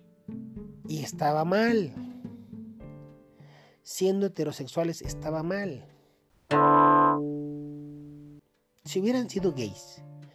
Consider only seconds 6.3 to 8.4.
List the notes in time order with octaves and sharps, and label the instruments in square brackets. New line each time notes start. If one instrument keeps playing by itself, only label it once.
[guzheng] D3 [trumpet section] B3 E4 A4 C5